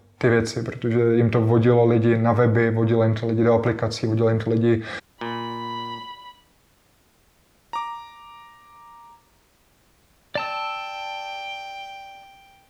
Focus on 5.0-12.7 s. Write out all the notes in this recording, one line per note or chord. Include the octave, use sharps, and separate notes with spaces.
A#2 B5
A#5 D6
D5 G5 A5 E6